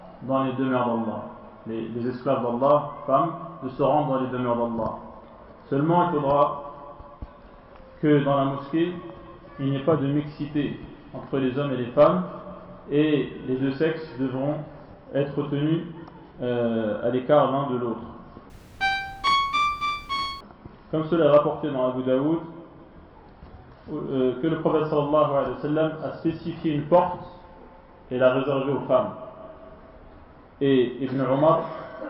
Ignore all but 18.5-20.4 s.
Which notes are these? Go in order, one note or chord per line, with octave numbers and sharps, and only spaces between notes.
G5
C#6
D6
D6
C#6